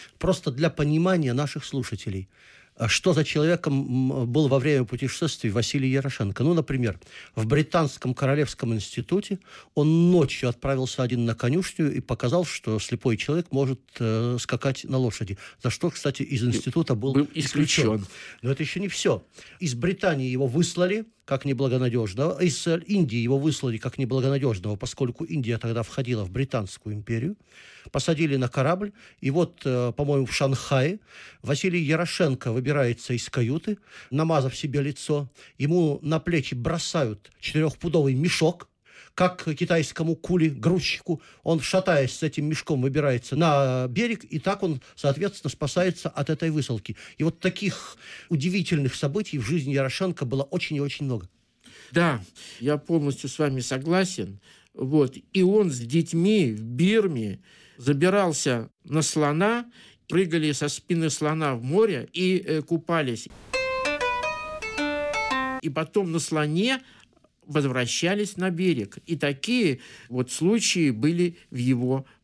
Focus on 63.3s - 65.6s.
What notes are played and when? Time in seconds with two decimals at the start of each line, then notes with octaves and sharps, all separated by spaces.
63.53 C5
63.85 D4
64.01 B4
64.23 D#5
64.62 A4
64.78 D4
65.13 A4
65.31 C4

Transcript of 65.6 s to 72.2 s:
И потом на слоне возвращались на берег. И такие вот случаи были в его